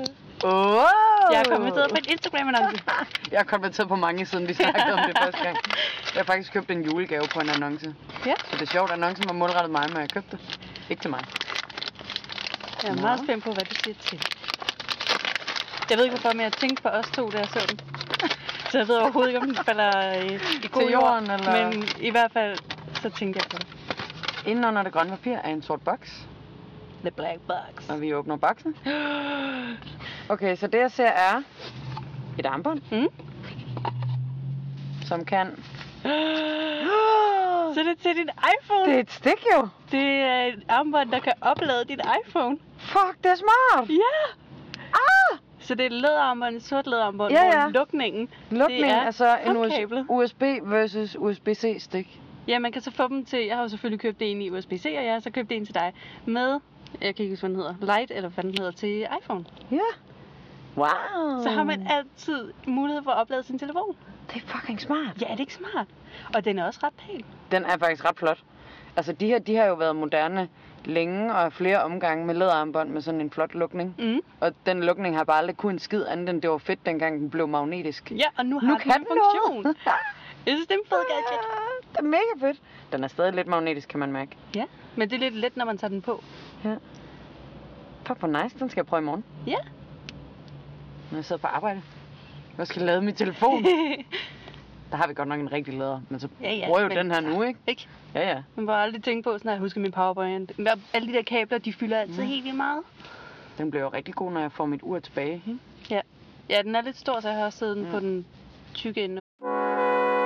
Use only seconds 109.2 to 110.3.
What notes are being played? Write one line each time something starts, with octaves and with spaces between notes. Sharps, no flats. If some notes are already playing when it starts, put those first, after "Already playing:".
G#3 C#4 F#4 B4
B4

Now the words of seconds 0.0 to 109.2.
Oh! Jeg er kommenteret på en Instagram-annonce. Jeg har kommenteret på mange, siden vi snakkede om det første gang. Jeg har faktisk købt en julegave på en annonce. Ja. Så det er sjovt, at annoncen var målrettet mig, men jeg købte det. Ikke til mig. Jeg er Nå. meget spændt på, hvad du siger til. Jeg ved ikke hvorfor, men jeg tænkte på os to, da jeg så den. Så jeg ved overhovedet ikke, om den falder i, i god Til jorden, jord. eller? Men i hvert fald, så tænkte jeg på det. Inden under det grønne papir er en sort boks, The Black Box. og vi åbner boksen. Okay, så det jeg ser er et armbånd, Mm? som kan... Så det er til din iPhone. Det er et stik jo! Det er et armbånd, der kan oplade din iPhone. Fuck, det er smart! Ja! Ah! Så det er læderarmbånd, sort læderarmbånd, Ja, ja. lukningen, Lukning det er, er så en frontcable. USB versus USB-C stik. Ja, man kan så få dem til, jeg har jo selvfølgelig købt en i USB-C, og jeg har så købt en til dig med, jeg kan ikke huske, hvad den hedder, Light, eller hvad den hedder, til iPhone. Ja. Wow. Så har man altid mulighed for at oplade sin telefon. Det er fucking smart. Ja, er det ikke smart? Og den er også ret pæn. Den er faktisk ret flot. Altså, de her, de har jo været moderne længe og flere omgange med læderarmbånd med sådan en flot lukning. Mm. Og den lukning har bare aldrig kun en skid andet end det var fedt, dengang den blev magnetisk. Ja, og nu har nu den kan en funktion. Jeg synes, det er en fed gadget. det er mega fedt. Den er stadig lidt magnetisk, kan man mærke. Ja, men det er lidt let, når man tager den på. Ja. Fuck, hvor nice. Den skal jeg prøve i morgen, Ja. når jeg sidder på arbejde. Jeg skal lade min telefon. Der har vi godt nok en rigtig lader, men så Ja, ja, bruger jo men- den her nu, ikke? ikke? Ja, ja. Man må aldrig tænke på, sådan at jeg husker min powerpoint. Alle de der kabler, de fylder altid helt vildt meget. Den bliver jo rigtig god, når jeg får mit ur tilbage. Ikke? Ja. ja, den er lidt stor, så jeg har også siddet den Ja. på den tykke ende